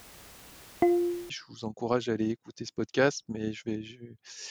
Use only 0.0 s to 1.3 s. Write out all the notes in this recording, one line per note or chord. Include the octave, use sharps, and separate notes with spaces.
F4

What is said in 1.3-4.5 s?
Je vous encourage à aller écouter ce podcast, mais je vais,